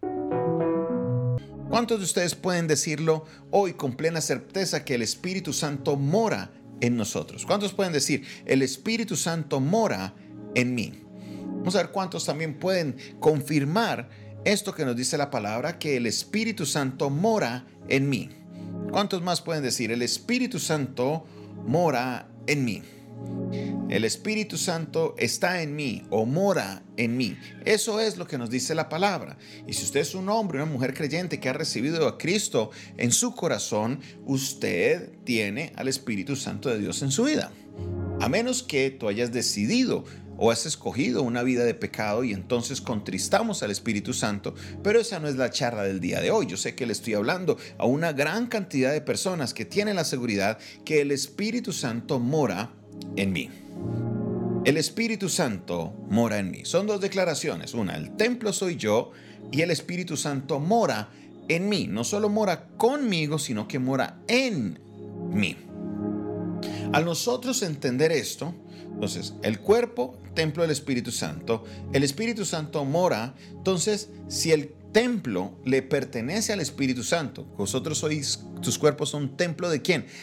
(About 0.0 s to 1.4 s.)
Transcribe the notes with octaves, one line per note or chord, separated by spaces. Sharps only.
D4 F#4
D4
E3 F#4 B4
E3
E4 B4 E5
F#3
B3
B2
B2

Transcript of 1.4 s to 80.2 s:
¿Cuántos de ustedes pueden decirlo hoy con plena certeza que el Espíritu Santo mora en nosotros? ¿Cuántos pueden decir, el Espíritu Santo mora en mí? Vamos a ver cuántos también pueden confirmar esto que nos dice la palabra, que el Espíritu Santo mora en mí. ¿Cuántos más pueden decir, el Espíritu Santo mora en mí? El Espíritu Santo está en mí o mora en mí. Eso es lo que nos dice la palabra. Y si usted es un hombre, una mujer creyente que ha recibido a Cristo en su corazón, usted tiene al Espíritu Santo de Dios en su vida. A menos que tú hayas decidido o has escogido una vida de pecado y entonces contristamos al Espíritu Santo, pero esa no es la charla del día de hoy. Yo sé que le estoy hablando a una gran cantidad de personas que tienen la seguridad que el Espíritu Santo mora en mí. El Espíritu Santo mora en mí. Son dos declaraciones. Una, el templo soy yo y el Espíritu Santo mora en mí. No solo mora conmigo, sino que mora en mí. Al nosotros entender esto, entonces el cuerpo, templo del Espíritu Santo, el Espíritu Santo mora, entonces si el templo le pertenece al Espíritu Santo. Vosotros sois, tus cuerpos son templo de quién?